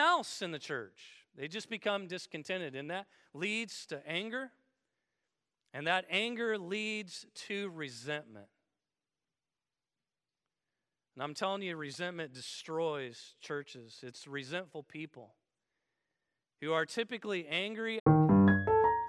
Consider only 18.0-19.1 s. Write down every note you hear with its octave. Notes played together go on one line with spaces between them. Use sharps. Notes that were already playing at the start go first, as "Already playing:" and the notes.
D#3
G2
G#6
A4
A#5